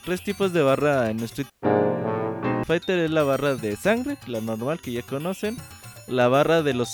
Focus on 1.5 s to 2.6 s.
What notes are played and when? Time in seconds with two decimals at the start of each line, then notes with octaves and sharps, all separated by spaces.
1.63 G#2 C3 F3 A#3 D4
2.02 A2
2.43 B2 G#3 C4 D#4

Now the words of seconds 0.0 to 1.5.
tres tipos de barra en Street